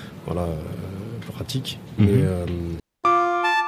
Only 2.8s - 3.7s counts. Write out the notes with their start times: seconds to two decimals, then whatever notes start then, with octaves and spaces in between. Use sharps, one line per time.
3.05 F4 D6
3.44 A5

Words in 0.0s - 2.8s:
voilà, euh, pratiques. Mhm. Mais